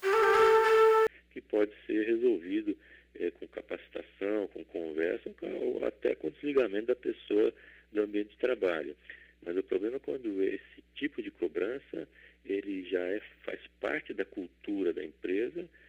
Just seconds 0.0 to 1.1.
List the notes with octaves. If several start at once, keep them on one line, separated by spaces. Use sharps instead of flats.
G4
A4
G4
A4
A4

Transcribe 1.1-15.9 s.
que pode ser resolvido é, com capacitação, com conversa, ou até com desligamento da pessoa do ambiente de trabalho. Mas o problema é quando esse tipo de cobrança ele já é, faz parte da cultura da empresa